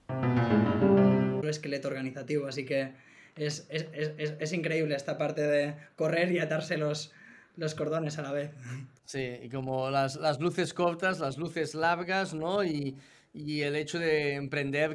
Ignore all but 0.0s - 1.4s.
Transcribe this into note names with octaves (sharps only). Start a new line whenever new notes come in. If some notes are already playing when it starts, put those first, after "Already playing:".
C3
B2
A#2
A2 G#3
G2
C#3 G3
C3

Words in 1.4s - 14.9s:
el esqueleto organizativo. Así que es, es, es, es increíble esta parte de correr y atarse los, los cordones a la vez. Sí, y como las, las luces cortas, las luces largas, ¿no? Y, y, el hecho de emprender,